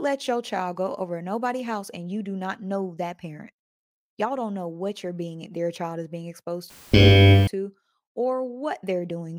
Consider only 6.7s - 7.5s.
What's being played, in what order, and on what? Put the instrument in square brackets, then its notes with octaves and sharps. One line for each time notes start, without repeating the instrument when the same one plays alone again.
[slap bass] G2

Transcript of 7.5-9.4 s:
to or what they're doing